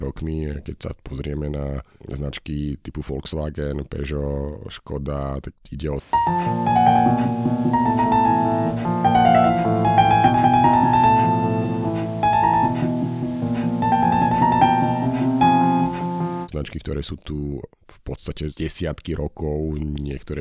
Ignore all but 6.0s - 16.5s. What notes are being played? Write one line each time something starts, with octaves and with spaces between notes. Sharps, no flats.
A#5
F3 A5
A#2
A#2 G#5
F#5
A#2 G5
G#5
B2
B2
B2
B2
A#5
A2 A5
A#5
A2
A5
E3 G#5
A2
A#2
F3
A#2 G5
F#5
F3 F5
E5
E3 F5
A2
A2 G#5
G5
E3
G#5
B2 G5
G#5
B2 G5
G#5
B2 A#5
A5
B2 G#5
A5
A2 A5
F3
A2
A2
E3
E3
E3 G#5
A5
E3 A#5
A5
B2
B2
B2
B2
A#2
F3
A#2 A5
G5
F3 G#5
A5
B2 G#5
A5
B2 A#5
A5
B2 G5
B2
C3
C3
F3 G#5
F3
F3
F3
F3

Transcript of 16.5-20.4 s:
značky, ktoré sú tu v podstate desiatky rokov, niektoré